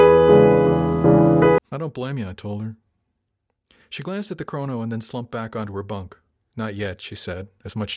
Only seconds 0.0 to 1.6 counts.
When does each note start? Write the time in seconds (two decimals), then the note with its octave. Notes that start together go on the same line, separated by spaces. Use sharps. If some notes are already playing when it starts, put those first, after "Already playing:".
Already playing: E2 G#4 B4
0.28 C#3 E3 G#3 D4
0.66 E2
1.04 C#3 E3 G#3 D4
1.42 G#4 B4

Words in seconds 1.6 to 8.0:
I don't blame you, I told her. She glanced at the chrono and then slumped back onto her bunk. Not yet, she said, as much